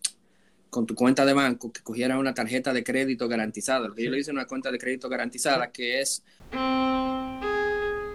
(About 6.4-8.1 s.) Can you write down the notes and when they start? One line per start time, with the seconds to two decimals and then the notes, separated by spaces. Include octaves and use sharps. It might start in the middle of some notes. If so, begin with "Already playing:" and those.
6.52 C4
7.41 G#4